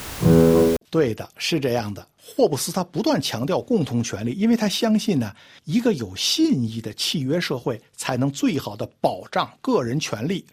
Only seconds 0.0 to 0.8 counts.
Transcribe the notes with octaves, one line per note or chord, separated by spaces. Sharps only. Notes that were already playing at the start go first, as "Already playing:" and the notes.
E2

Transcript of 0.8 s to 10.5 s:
对的，是这样的。霍布斯他不断强调共同权利，因为他相信呢，一个有信义的契约社会才能最好的保障个人权利。